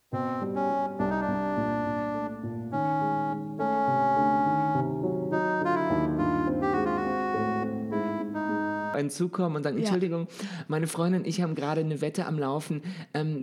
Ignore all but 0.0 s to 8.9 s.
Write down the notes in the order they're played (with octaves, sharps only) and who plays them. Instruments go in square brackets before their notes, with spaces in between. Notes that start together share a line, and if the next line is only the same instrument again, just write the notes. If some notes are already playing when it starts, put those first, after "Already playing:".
[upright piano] B2 [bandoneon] C4
[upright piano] G3
[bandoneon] C#4
[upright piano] G3
[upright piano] C2 [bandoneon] D4
[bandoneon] D#4
D4
[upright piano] C2
A#2
A#2
A3
A#2
[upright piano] D#3 [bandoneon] C#4
[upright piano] G#3
G#3
[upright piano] A3 [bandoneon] C#4
[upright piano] C3
D2
D#3
C3
F#3
[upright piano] F#3 [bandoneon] D#4
[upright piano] D3 [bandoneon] F4
[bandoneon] E4
[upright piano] D#2
[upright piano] G2 [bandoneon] F4
[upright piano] C4
[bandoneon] G4
[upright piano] G#3 [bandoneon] F#4
[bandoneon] F4
F#4
[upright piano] C4
A2
C4
[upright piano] G#2 [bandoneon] E4
[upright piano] G#2
[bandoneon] D#4
[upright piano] G#2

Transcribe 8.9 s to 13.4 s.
einen zukommen und sagen, Ja. Entschuldigung, meine Freundin und ich haben gerade eine Wette am Laufen. Ähm,